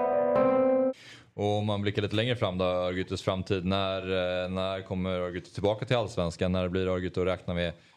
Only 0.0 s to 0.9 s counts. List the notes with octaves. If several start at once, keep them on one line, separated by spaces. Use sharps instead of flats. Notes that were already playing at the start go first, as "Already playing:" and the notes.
Already playing: B3 C5 D5 E5
D5
C4 C5